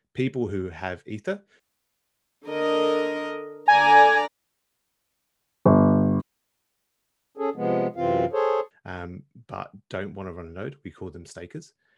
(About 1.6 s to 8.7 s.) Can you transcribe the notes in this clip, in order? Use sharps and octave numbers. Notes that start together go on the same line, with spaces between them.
D3 A#4 D#5
D3 D5 G#5 A#5
G1
C#4 G#4 A4
C3 F3 G#3 B3
F#2 C3 E3 C4 F4 F5
G#4 A4 C5 C#5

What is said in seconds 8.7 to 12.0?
um, but don't want to run a node, we call them stakers,